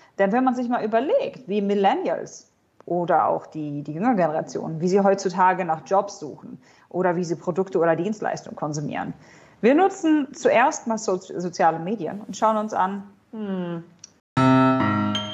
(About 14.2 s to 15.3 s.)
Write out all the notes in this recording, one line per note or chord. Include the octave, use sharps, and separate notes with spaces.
C3
G#2
G7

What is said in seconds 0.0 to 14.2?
denn wenn man sich mal überlegt, wie Millennials oder auch die, die jüngere Generation, wie sie heutzutage nach Jobs suchen oder wie sie Produkte oder Dienstleistungen konsumieren. Wir nutzen zuerst mal so, soziale Medien und schauen uns an, hm,